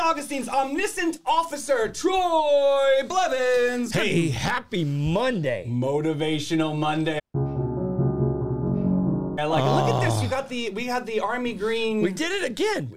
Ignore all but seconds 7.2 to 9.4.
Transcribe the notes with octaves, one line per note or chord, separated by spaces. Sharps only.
C#2
B2
F#3
C#2
C#2
B2
F#1
F#2
D#3